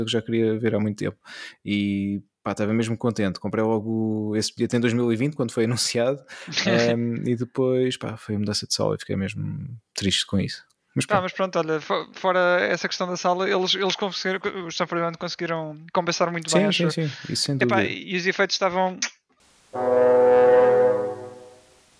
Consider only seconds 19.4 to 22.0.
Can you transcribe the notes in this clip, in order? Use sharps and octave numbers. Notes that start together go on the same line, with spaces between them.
G#2 B2